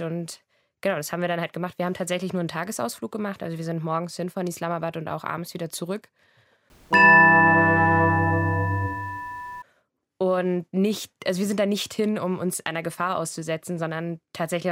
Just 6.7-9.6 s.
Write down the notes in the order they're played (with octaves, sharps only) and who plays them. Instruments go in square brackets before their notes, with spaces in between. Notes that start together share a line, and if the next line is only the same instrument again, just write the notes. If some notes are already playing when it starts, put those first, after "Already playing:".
[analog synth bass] G2 [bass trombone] E3 [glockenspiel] B5 A6 E7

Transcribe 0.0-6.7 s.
Und genau, das haben wir dann halt gemacht. Wir haben tatsächlich nur einen Tagesausflug gemacht. Also wir sind morgens hin von Islamabad und auch abends wieder zurück